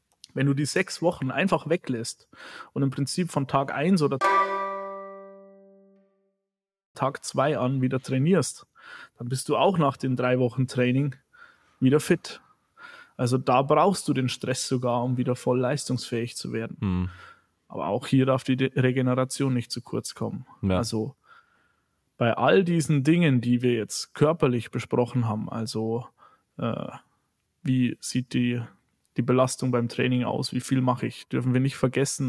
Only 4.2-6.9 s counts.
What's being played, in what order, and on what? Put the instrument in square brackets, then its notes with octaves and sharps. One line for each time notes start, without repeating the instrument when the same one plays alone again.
[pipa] G3 G4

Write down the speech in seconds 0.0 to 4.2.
Wenn du die sechs Wochen einfach weglässt und im Prinzip von Tag eins oder